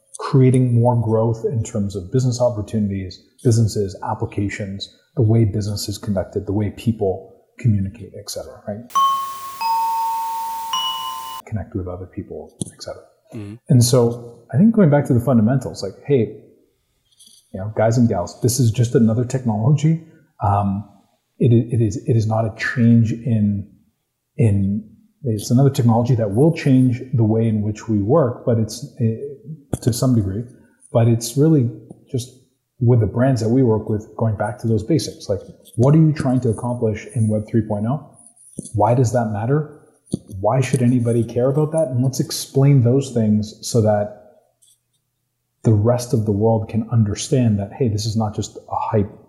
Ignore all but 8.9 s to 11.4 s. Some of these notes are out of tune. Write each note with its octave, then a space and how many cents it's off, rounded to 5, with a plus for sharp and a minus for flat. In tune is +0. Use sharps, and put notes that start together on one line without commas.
C#6 -30
A#5 -45
C6 -20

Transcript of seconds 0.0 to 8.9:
creating more growth in terms of business opportunities, businesses, applications, the way business is conducted, the way people communicate, et cetera, right?